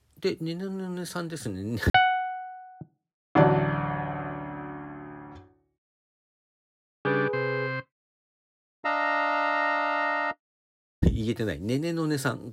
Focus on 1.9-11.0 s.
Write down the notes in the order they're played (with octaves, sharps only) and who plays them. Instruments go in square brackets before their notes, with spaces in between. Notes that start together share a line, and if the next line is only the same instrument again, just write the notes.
[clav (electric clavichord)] F#5
[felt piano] A1 D2 F#3 D4 D5
[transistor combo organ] C#3 G3 D4 [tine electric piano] G#4 B4
[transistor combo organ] C3 C5
[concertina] D4 D#5 F5 A#5 E6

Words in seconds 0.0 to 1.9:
で、ねねのねさんですね。